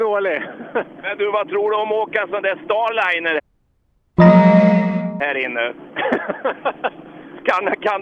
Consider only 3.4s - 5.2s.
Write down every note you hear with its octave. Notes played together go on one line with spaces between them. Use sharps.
F3 F#3 G#3 A#3 D#5 A#5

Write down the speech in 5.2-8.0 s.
här inne? kan, kan